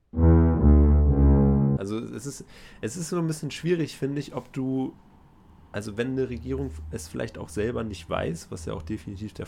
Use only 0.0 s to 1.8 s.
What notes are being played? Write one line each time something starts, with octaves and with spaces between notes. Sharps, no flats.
E2
D2
C#2